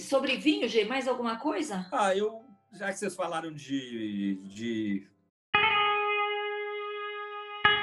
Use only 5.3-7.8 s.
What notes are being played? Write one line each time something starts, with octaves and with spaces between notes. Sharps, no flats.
G#4
A4
G#4
G#4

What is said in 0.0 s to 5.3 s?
Sobre vinho, G? Mais alguma coisa? Ah, eu já que vocês falaram de, de